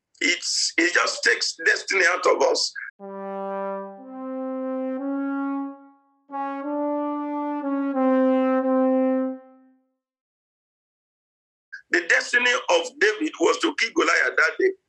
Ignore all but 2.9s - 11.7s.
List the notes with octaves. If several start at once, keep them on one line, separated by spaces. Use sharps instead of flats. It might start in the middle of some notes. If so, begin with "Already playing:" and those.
G3
C4
C#4
C#4
D4
C#4
C4
C4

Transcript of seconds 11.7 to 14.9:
The destiny of David was to kill Goliath that day.